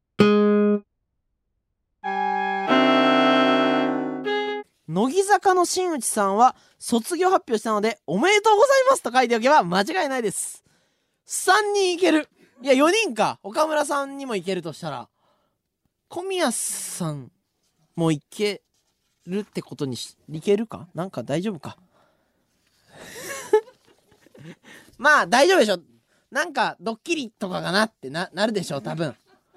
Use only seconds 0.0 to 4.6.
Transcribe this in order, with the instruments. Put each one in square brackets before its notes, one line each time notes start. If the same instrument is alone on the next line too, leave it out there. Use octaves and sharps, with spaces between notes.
[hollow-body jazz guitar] G#3
[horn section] G3 G5 G#5
[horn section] D#3 D4 F#4 [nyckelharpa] C4 E5
[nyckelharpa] G#4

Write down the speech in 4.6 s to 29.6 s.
乃木坂の新内さんは卒業発表したのでおめでとうございますと書いておけば間違いないです。3人いける。いや、4人か。岡村さんにもいけるとしたら。小宮さんもいけるってことにし、いけるか？なんか大丈夫か？まあ、大丈夫でしょ。なんか、ドッキリとかかなってな、なるでしょ、多分。